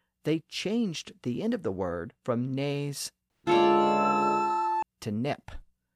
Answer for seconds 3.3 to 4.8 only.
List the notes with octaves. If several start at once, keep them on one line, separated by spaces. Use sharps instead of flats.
C#2 D3 G#3 F4 C#5 D5 A5 E6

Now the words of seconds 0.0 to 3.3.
they changed the end of the word from naise